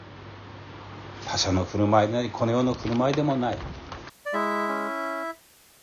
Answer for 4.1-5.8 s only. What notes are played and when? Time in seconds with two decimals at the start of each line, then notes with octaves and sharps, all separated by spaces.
4.26 D5
4.33 G#3 E4 E5
4.69 C#4